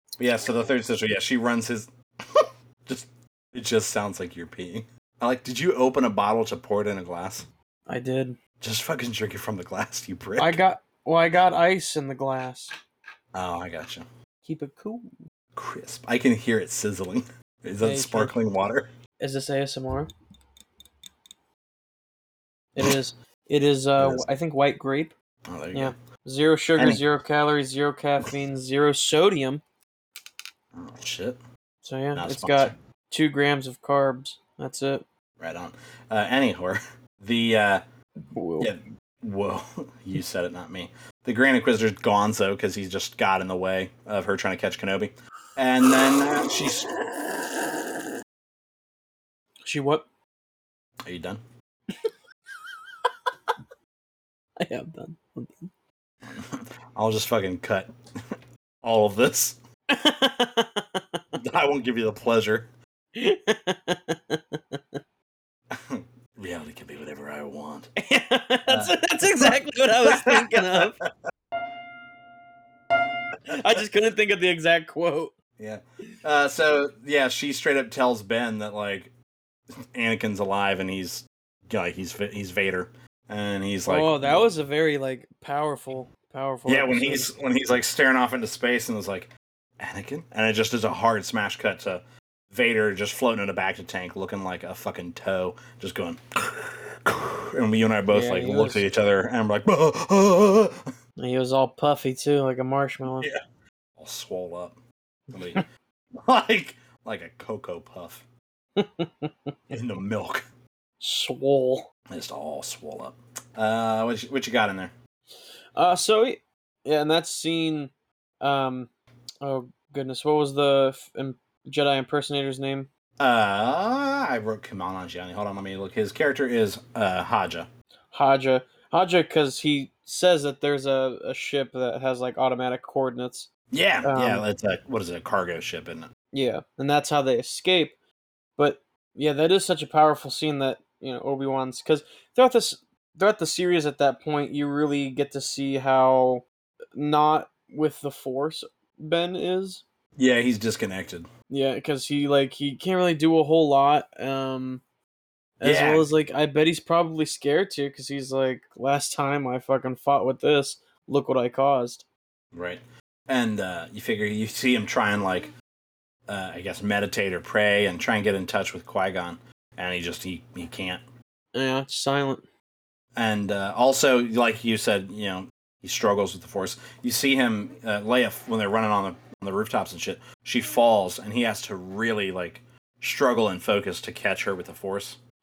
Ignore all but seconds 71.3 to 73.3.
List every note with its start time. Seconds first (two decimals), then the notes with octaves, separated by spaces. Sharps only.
71.52 F5
72.90 F5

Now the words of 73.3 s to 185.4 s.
I just couldn't think of the exact quote. Yeah. Uh, so yeah, she straight up tells Ben that like Anakin's alive and he's like he's he's Vader, and he's like, oh, that was a very like powerful, powerful. yeah. When he's when he's like staring off into space and was like Anakin, and it just is a hard smash cut to Vader just floating in a bacta tank, looking like a fucking toe, just going. And we, you and I both Yeah, like looked was- at each other and we're like, "Ah, ah, ah," he was all puffy too, like a marshmallow. Yeah. all swole up, Somebody- like like a cocoa puff in the milk. Swole. Just all swole up. Uh, what you, what you got in there? Uh, so yeah, and that scene. Um, oh goodness, what was the f- Jedi impersonator's name? Uh, I wrote Kumail Nanjiani. Hold on, let me look. His character is uh Haja. Haja. Haja, because he says that there's a, a ship that has like automatic coordinates. Yeah, Um, yeah. It's a what is it? A cargo ship, isn't it? Yeah, and that's how they escape. But yeah, that is such a powerful scene that you know Obi Wan's because throughout this throughout the series at that point you really get to see how not with the Force Ben is. Yeah, he's disconnected. Yeah, because he like he can't really do a whole lot. Um, as Yeah. well as like I bet he's probably scared too because he's like last time I fucking fought with this, look what I caused. Right. And uh, you figure you see him try and like, uh, I guess meditate or pray and try and get in touch with Qui Gon, and he just he he can't. Yeah, it's silent. And uh, also, like you said, you know, he struggles with the Force. You see him, uh, Leia, when they're running on the on the rooftops and shit. She falls, and he has to really like struggle and focus to catch her with the Force.